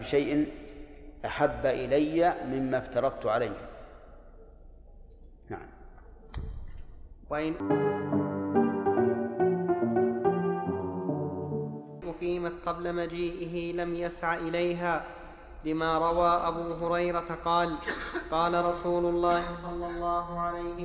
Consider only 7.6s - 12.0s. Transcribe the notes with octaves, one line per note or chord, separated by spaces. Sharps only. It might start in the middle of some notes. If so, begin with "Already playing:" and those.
Already playing: G2
D3 G#4
G2
A#3 G4
G4
A#2 F#4
F3 F#4
F4
A#2
F#4
F3 G4
F#2
D3
A3